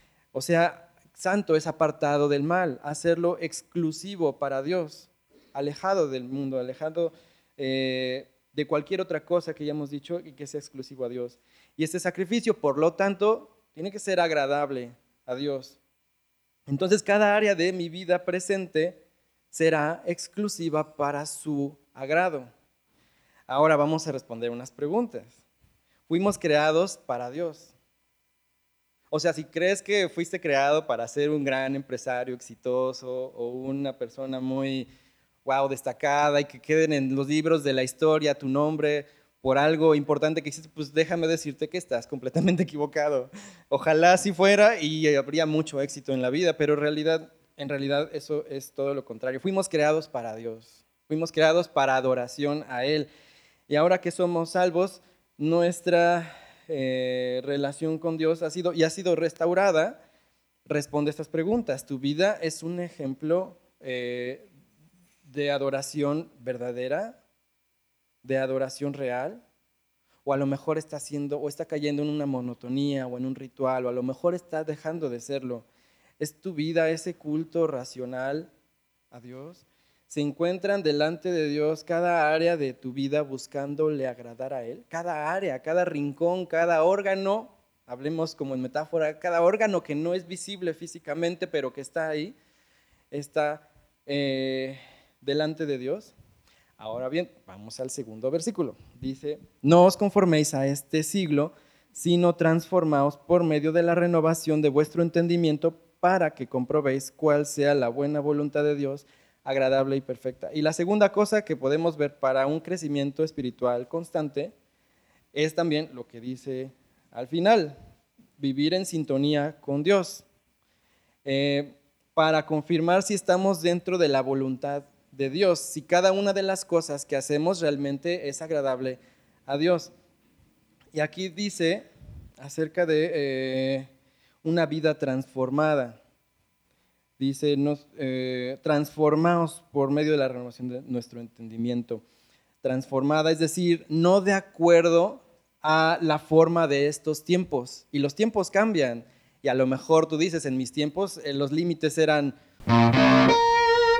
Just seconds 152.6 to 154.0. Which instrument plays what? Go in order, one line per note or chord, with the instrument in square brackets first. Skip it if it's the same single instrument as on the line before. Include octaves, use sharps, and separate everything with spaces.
[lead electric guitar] A#2
C3 E4
A#4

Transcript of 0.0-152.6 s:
O sea, santo es apartado del mal, hacerlo exclusivo para Dios, alejado del mundo, alejado eh, de cualquier otra cosa que ya hemos dicho y que sea exclusivo a Dios. Y este sacrificio, por lo tanto, tiene que ser agradable a Dios. Entonces cada área de mi vida presente será exclusiva para su agrado. Ahora vamos a responder unas preguntas. Fuimos creados para Dios. O sea, si crees que fuiste creado para ser un gran empresario exitoso o una persona muy, wow, destacada y que queden en los libros de la historia tu nombre por algo importante que hiciste, pues déjame decirte que estás completamente equivocado. Ojalá así fuera y habría mucho éxito en la vida, pero en realidad, en realidad eso es todo lo contrario. Fuimos creados para Dios, fuimos creados para adoración a Él. Y ahora que somos salvos, nuestra eh, relación con Dios ha sido y ha sido restaurada. Responde estas preguntas. ¿Tu vida es un ejemplo eh, de adoración verdadera, de adoración real, o a lo mejor está haciendo o está cayendo en una monotonía o en un ritual, o a lo mejor está dejando de serlo. ¿Es tu vida ese culto racional a Dios? ¿Se encuentran delante de Dios cada área de tu vida buscándole agradar a Él? Cada área, cada rincón, cada órgano, hablemos como en metáfora, cada órgano que no es visible físicamente, pero que está ahí, está eh, delante de Dios. Ahora bien, vamos al segundo versículo. Dice, no os conforméis a este siglo, sino transformaos por medio de la renovación de vuestro entendimiento para que comprobéis cuál sea la buena voluntad de Dios, agradable y perfecta. Y la segunda cosa que podemos ver para un crecimiento espiritual constante es también lo que dice al final, vivir en sintonía con Dios, eh, para confirmar si estamos dentro de la voluntad de Dios, si cada una de las cosas que hacemos realmente es agradable a Dios. Y aquí dice acerca de eh, una vida transformada. Dice, nos, eh, transformaos por medio de la renovación de nuestro entendimiento. Transformada, es decir, no de acuerdo a la forma de estos tiempos. Y los tiempos cambian. Y a lo mejor tú dices, en mis tiempos eh, los límites eran